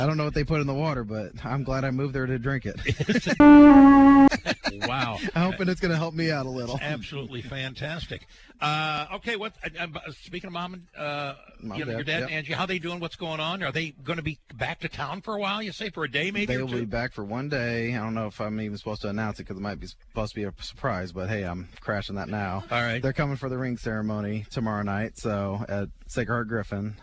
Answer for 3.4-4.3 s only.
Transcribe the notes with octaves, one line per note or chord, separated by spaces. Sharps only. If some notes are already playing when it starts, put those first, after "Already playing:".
Already playing: D4
C#4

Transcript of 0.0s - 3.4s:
I don't know what they put in the water, but I'm glad I moved there to drink it.